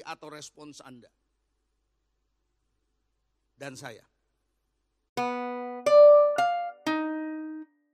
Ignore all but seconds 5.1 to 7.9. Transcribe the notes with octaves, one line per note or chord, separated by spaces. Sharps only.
B3
D5
F5
D#4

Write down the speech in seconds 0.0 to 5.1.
atau respons Anda. Dan saya.